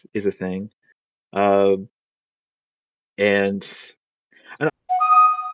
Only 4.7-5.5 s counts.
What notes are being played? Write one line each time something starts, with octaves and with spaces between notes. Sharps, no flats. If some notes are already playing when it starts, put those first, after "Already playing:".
F#5
D#6
D#6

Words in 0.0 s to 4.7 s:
is a thing. Um and and